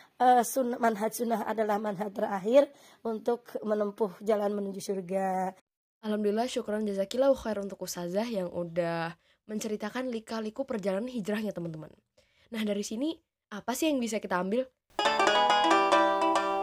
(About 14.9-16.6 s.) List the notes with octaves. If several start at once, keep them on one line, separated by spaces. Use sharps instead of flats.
G#4
D3 A3 A4
G4
G#3 G#4
B3
G#3 G#4
E4
G3 G4
G3 E4 G4
E4
G3 G4